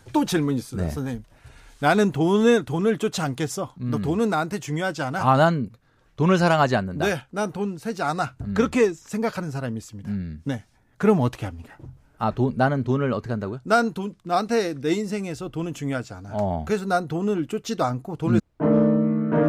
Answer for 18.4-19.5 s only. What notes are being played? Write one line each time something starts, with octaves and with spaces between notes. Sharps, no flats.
D#3 A3 D4
D#3 A#3 D4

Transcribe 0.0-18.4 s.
또 질문 있습니다, 네. 선생님. 나는 돈을 돈을 쫓지 않겠어. 너 음. 돈은 나한테 중요하지 않아. 아, 난 돈을 사랑하지 않는다. 네, 난 돈 세지 않아. 그렇게 생각하는 사람이 있습니다. 음. 네. 그럼 어떻게 합니까? 아, 돈, 나는 돈을 어떻게 한다고요? 난 돈, 나한테 내 인생에서 돈은 중요하지 않아. 어. 그래서 난 돈을 쫓지도 않고 돈을 음.